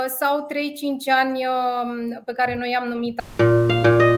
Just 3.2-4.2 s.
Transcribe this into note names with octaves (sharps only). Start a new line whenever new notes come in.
A#2
F5
A#2
D#5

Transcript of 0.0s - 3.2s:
sau 3-5 ani um, pe care noi i-am numit